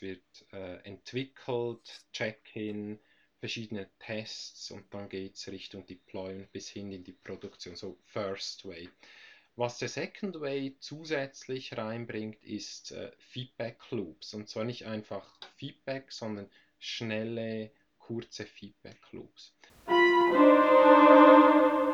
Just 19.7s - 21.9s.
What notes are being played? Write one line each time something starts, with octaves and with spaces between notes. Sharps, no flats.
F4 B5
D4 D#4 C5